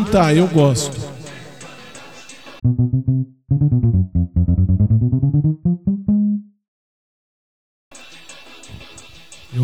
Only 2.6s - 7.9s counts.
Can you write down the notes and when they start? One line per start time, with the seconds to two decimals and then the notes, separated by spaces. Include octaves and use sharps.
2.64 B2
2.79 B2
2.93 C3
3.08 C3
3.51 C#3
3.61 D3
3.72 B2
3.83 A#2
3.93 F#2
4.15 F2
4.36 F2
4.48 F2
4.58 F#2
4.69 F#2
4.80 G#2
4.90 A2
5.01 B2
5.12 C3
5.23 C#3
5.34 D3
5.44 D#3
5.65 F3
5.87 G3
6.08 G#3